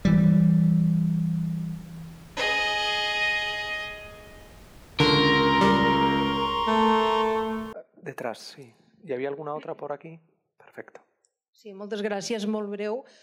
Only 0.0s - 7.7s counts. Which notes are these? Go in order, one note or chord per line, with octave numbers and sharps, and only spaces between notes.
E3 G3
G#4 D#5
C#2 D3 A#4 A#5 C6 C#6
G3
A3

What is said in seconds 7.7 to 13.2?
detrás, sí. Hi havia alguna altra por aquí? Perfecte. Sí, moltes gràcies, molt breu.